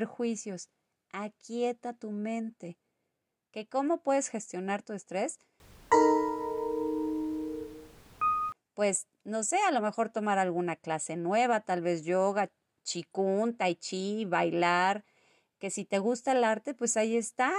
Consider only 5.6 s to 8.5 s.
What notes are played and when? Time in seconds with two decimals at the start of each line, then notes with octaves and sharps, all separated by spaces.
5.92 D#4 A4 A#4 A#5 B5
8.21 D#6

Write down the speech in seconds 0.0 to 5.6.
juicios. Aquieta tu mente. ¿Que cómo puedes gestionar tu estrés?